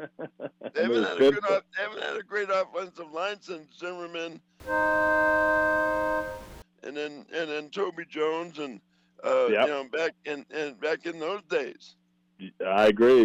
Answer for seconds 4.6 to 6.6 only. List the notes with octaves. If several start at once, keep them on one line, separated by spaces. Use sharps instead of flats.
D#4 C5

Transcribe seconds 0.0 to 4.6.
They haven't had a good off, they haven't had a great offensive line since Zimmerman